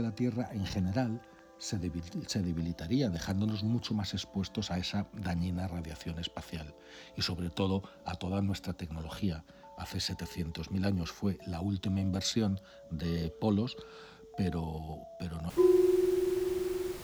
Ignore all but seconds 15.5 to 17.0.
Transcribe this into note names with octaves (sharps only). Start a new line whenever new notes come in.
F4 F#4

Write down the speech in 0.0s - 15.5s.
la Tierra en general se, debilitaría, dejándonos mucho más expuestos a esa dañina radiación espacial y sobre todo a toda nuestra tecnología. Hace 700.000 años fue la última inversión de polos, pero, pero no